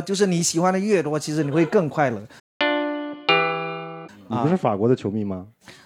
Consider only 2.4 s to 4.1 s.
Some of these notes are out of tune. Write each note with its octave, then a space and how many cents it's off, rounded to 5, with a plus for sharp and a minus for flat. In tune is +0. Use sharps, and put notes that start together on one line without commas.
D4 +0 F4 +20 E5 +0
E3 +0 G4 +30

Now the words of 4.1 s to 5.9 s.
你不是法国的球迷吗？